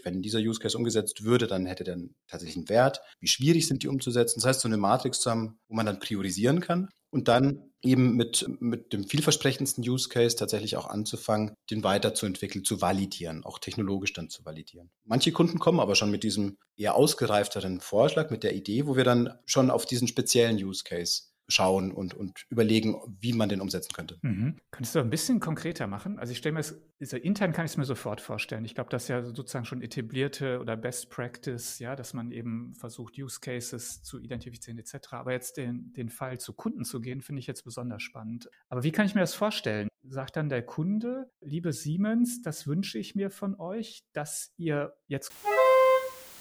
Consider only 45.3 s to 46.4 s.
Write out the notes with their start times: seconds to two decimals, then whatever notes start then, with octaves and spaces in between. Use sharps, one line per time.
45.45 G#4
45.51 E5
45.57 C5